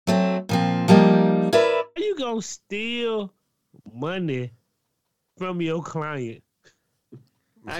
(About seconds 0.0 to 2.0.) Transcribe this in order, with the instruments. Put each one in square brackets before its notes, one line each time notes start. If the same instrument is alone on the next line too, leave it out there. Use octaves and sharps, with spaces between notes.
[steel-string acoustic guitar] F#3 A3 C4
A#2 F3 C4
F3 G3 A#3 D#4
E4 A#4 B4 D5 E5